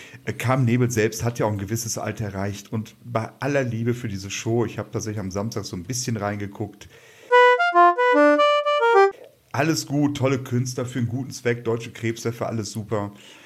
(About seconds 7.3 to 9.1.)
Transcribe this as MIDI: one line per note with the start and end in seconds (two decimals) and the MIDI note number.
7.31 7.53 71
7.59 7.69 77
7.74 7.89 65
7.98 8.13 71
8.15 8.34 62
8.38 8.59 74
8.65 8.78 74
8.81 8.93 70
8.95 9.04 67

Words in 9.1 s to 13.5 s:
alles gut, tolle Künstler für einen guten Zweck, deutsche Krebshilfe, alles super.